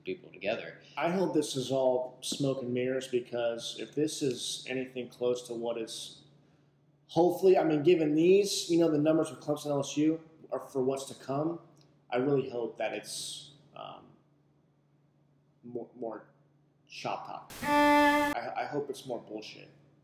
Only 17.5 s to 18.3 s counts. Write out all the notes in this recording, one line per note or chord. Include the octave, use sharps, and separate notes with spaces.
D4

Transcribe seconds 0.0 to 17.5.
people together. I hope this is all smoke and mirrors because if this is anything close to what is, hopefully, I mean, given these, you know, the numbers with Clemson LSU are for what's to come. I really hope that it's um, more, more shop talk.